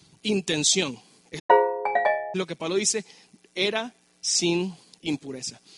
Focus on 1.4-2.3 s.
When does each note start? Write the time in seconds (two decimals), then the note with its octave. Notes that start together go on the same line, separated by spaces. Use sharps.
1.49 F4 G#4 C5 F5 A#5
1.85 G#5
1.95 F5
2.05 D#5 G#5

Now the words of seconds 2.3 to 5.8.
lo que Pablo dice, era sin impureza.